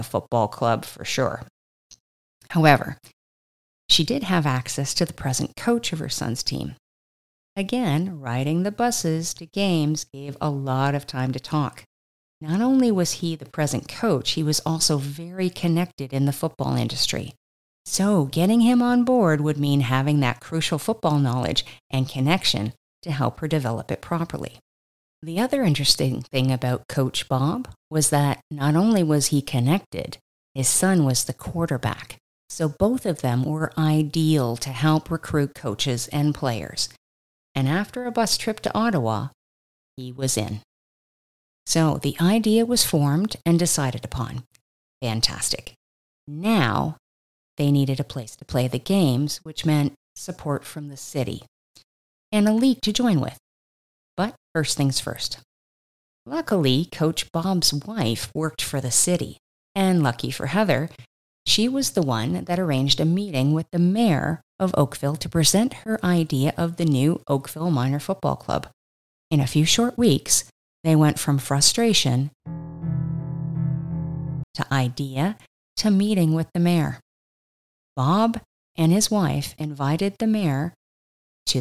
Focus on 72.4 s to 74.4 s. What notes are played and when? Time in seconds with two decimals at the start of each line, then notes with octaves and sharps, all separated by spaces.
72.46 E1
72.82 E2 C3
73.18 E1
73.55 E2 C3
73.91 E1
74.27 C3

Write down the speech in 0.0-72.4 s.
a football club for sure. However, she did have access to the present coach of her son's team. Again, riding the buses to games gave a lot of time to talk. Not only was he the present coach, he was also very connected in the football industry. So, getting him on board would mean having that crucial football knowledge and connection to help her develop it properly. The other interesting thing about Coach Bob was that not only was he connected, his son was the quarterback. So both of them were ideal to help recruit coaches and players. And after a bus trip to Ottawa, he was in. So the idea was formed and decided upon. Fantastic. Now they needed a place to play the games, which meant support from the city and a league to join with. But first things first. Luckily, Coach Bob's wife worked for the city, and lucky for Heather, she was the one that arranged a meeting with the mayor of Oakville to present her idea of the new Oakville Minor Football Club. In a few short weeks, they went from frustration